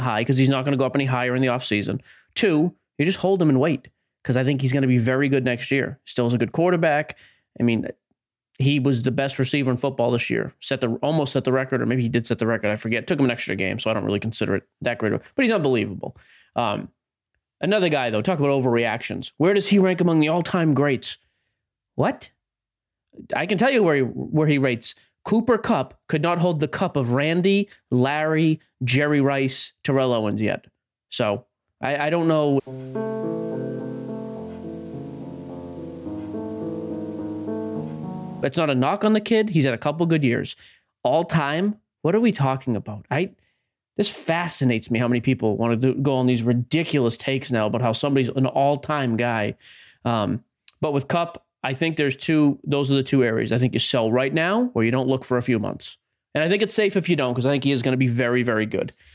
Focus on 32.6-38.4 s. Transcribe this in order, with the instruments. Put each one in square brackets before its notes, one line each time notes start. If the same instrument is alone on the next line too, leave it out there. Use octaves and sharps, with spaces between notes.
[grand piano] C3
A3
E3
C3
C3
A3
F2
E3
C#3
F2
F2
E3
G#2
A3
E3
G#2
G#2
A3
D#2
F#3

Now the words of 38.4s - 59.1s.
It's not a knock on the kid. He's had a couple good years. All time. What are we talking about? I this fascinates me how many people want to do, go on these ridiculous takes now about how somebody's an all-time guy. Um, but with Kupp, I think there's two. Those are the two areas. I think you sell right now, or you don't look for a few months. And I think it's safe if you don't, because I think he is going to be very, very good.